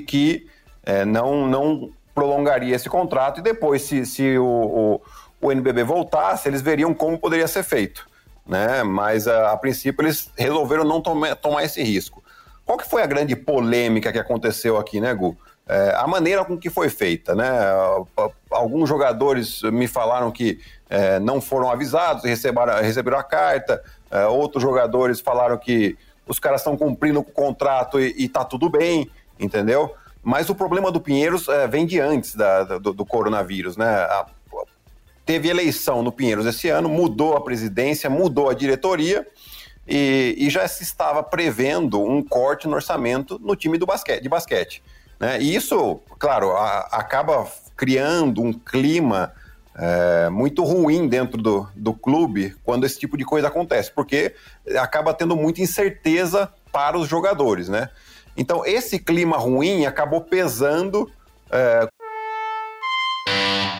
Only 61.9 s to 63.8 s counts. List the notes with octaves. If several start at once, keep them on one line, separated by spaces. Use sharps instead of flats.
A4
C6
G2 B4